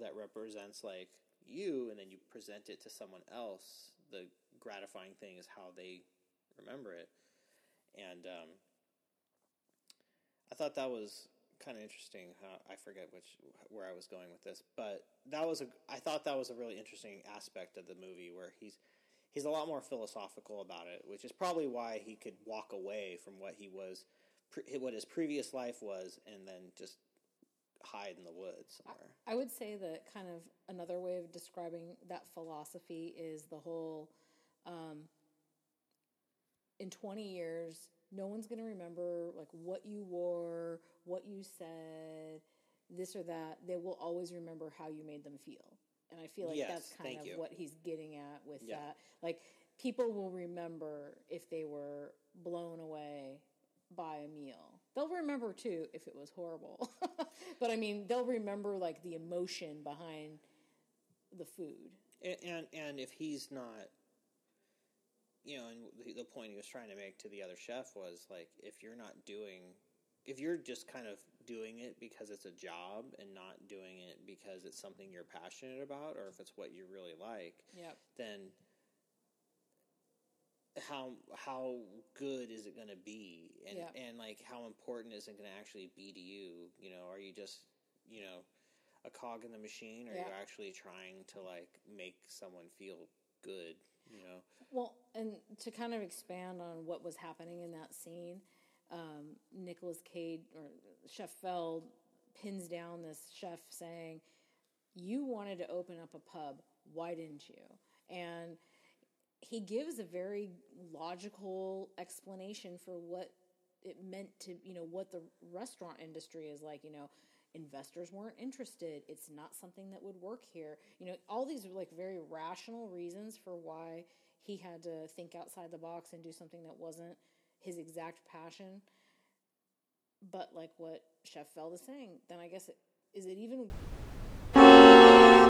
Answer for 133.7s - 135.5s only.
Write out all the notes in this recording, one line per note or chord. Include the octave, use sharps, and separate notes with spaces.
A#3 C4 C#4 F#4 G4 A4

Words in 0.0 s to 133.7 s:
that represents like you and then you present it to someone else, the gratifying thing is how they remember it. And um I thought that was kind of interesting. How I forget which where I was going with this, but that was a. I thought that was a really interesting aspect of the movie where he's he's a lot more philosophical about it, which is probably why he could walk away from what he was, pre- what his previous life was, and then just hide in the woods somewhere. I would say that kind of another way of describing that philosophy is the whole um, in 20 years, no one's going to remember like what you wore, what you said, this or that. They will always remember how you made them feel. And I feel like Yes, that's kind of you. what he's getting at with Yeah. that. Like people will remember if they were blown away by a meal. They'll remember too if it was horrible. but I mean, they'll remember like the emotion behind the food. and and, and if he's not you know and the, the point he was trying to make to the other chef was like if you're not doing if you're just kind of doing it because it's a job and not doing it because it's something you're passionate about or if it's what you really like Yep. then how how good is it going to be and and like how important is it going to actually be to you you know are you just you know a cog in the machine or are Yeah. you actually trying to like make someone feel good Well, and to kind of expand on what was happening in that scene, um, Nicolas Cage or Chef Feld pins down this chef saying, "You wanted to open up a pub. Why didn't you?" And he gives a very logical explanation for what it meant to, you know, what the restaurant industry is like. You know, investors weren't interested. It's not something that would work here. You know, all these are like very rational reasons for why he had to think outside the box and do something that wasn't his exact passion. But like what Chef Feld is saying, then I guess it, is it even